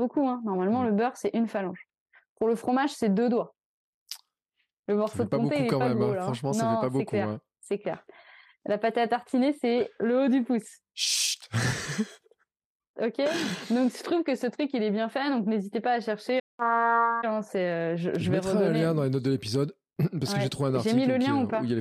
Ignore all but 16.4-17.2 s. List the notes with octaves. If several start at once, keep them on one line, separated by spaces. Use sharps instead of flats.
A#3